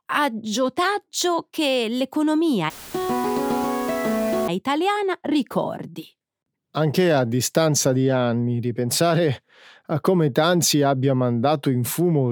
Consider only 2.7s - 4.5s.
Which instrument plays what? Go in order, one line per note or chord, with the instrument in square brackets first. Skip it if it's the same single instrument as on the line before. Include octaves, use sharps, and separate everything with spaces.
[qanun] F#4
B3
G#4
C#4
B3
C#5
E5
A3
F#4